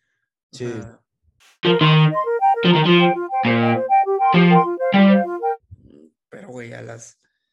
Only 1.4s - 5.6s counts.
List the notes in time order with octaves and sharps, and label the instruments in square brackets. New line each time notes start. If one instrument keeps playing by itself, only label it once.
[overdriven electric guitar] F3 [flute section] A#4
[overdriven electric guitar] D#3 [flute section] D#5 C6
[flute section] A#4
D#5 C6
A#4
G5 A#5
A#4
[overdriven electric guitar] F3
[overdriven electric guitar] D#3 [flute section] G5 A#5
[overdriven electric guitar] F3 [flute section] F4
[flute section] C5 G5
F4
C5 G5
[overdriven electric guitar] A#2 [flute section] C5
[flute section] D#5 G5
C5
D#5 G5
G4
A#4 G5 C6
[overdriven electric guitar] F3 [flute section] G4
[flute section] A#4 G5 C6
F4
C5 F5
[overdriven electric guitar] G3 [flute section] F4
[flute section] C5 F5
F4
A#4 G5